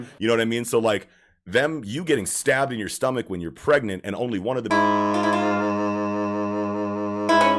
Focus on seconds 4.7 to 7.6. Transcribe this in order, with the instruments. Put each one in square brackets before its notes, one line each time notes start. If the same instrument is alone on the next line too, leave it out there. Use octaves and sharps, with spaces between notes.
[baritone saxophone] G#2 [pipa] E4
[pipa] F4
E4
F4
[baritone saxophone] G#2 [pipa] E4
[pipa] C#4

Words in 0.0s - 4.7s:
Mhm. You know what I mean? So like them you getting stabbed in your stomach when you're pregnant and only one of the